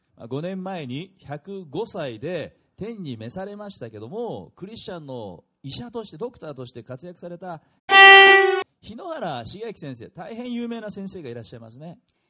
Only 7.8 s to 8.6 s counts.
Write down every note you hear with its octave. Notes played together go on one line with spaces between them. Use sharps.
F#4 G4